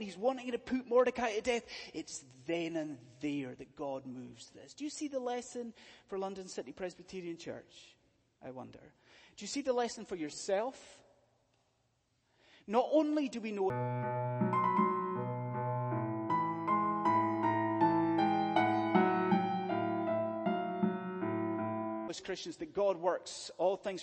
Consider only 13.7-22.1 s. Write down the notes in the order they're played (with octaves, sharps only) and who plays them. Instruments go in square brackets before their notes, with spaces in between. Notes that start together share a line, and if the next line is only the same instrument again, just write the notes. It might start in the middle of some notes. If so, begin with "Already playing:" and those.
Already playing: [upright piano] B2
B2
F#3
C6
B5
F#3 C6
B2
B2
A2
E3 B5
G#3 C6
A2 B5
A2 A#5
E3 A5
G#3 G5
A2 F#5
F#3 F#5
F#3 G5
A2 F5
A2 E5
F#3 F5
F#3
A2
A2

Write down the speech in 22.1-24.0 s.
as Christians that God works all things